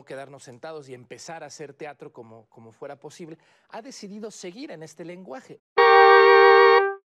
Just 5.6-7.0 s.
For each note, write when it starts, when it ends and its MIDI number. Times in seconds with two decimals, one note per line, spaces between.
5.78 6.91 67
5.78 6.78 70
5.78 6.78 85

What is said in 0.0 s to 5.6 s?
quedarnos sentados y empezar a hacer teatro como, como fuera posible, ha decidido seguir en este lenguaje.